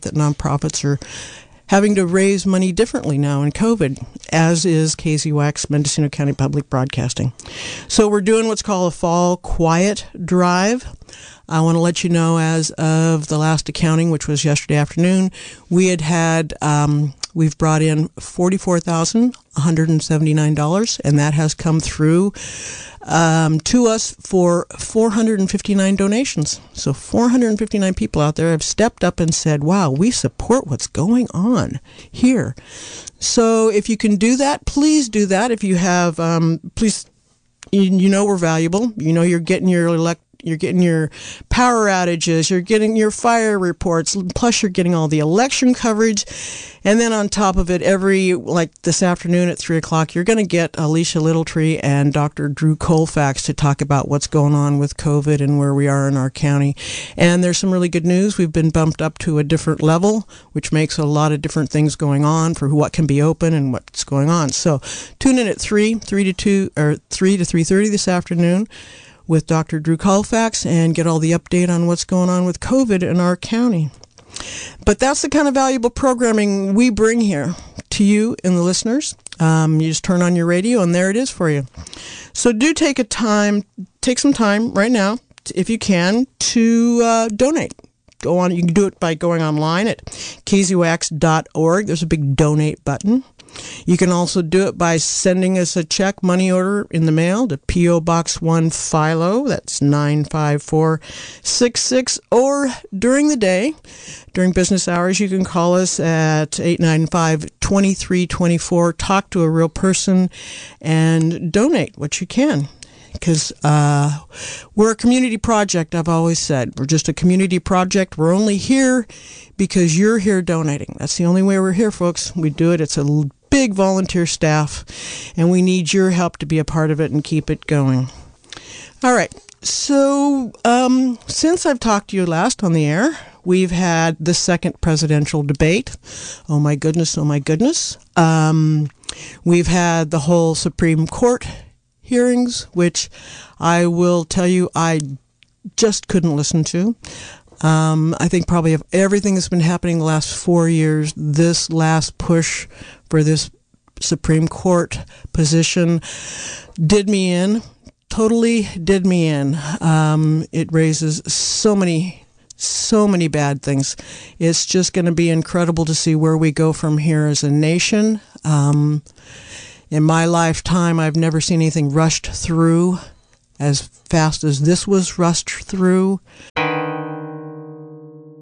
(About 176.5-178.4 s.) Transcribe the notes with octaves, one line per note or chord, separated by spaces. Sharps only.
D3 D#3 B4 G5 G#5